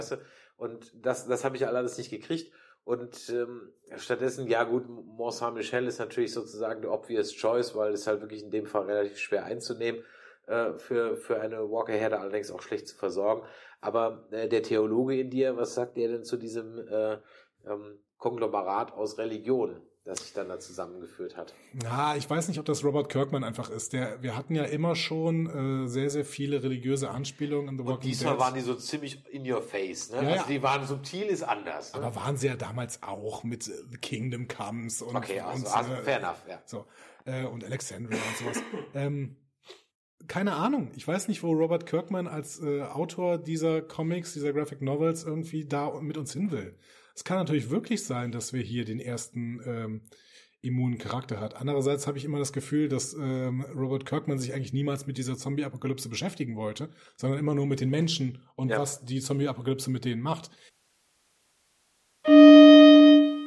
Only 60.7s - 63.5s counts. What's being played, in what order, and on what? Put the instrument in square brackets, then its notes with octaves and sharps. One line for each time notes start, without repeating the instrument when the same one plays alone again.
[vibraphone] D4 [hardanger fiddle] D#5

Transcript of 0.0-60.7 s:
Weißt du? Und das, das habe ich alles nicht gekriegt. Und ähm, stattdessen, ja gut, Mont Saint-Michel ist natürlich sozusagen die obvious choice, weil es halt wirklich in dem Fall relativ schwer einzunehmen äh, für, für eine Walker-Herde allerdings auch schlecht zu versorgen. Aber äh, der Theologe in dir, was sagt er denn zu diesem äh, ähm, Konglomerat aus Religionen? das sich dann da zusammengeführt hat. Ja, ich weiß nicht, ob das Robert Kirkman einfach ist. Der, wir hatten ja immer schon äh, sehr, sehr viele religiöse Anspielungen in The Walking Dead. Und diesmal Dead. waren die so ziemlich in your face, ne? Ja, also die waren subtil ist anders. Ne? Aber waren sie ja damals auch mit The Kingdom Comes und Okay, also, und, also fair enough, ja. So äh, und Alexandria und sowas. ähm, keine Ahnung. Ich weiß nicht, wo Robert Kirkman als äh, Autor dieser Comics, dieser Graphic Novels irgendwie da mit uns hin will. Es kann natürlich wirklich sein, dass wir hier den ersten ähm, immunen Charakter hat. Andererseits habe ich immer das Gefühl, dass ähm, Robert Kirkman sich eigentlich niemals mit dieser Zombie-Apokalypse beschäftigen wollte, sondern immer nur mit den Menschen und ja. was die Zombie-Apokalypse mit denen macht.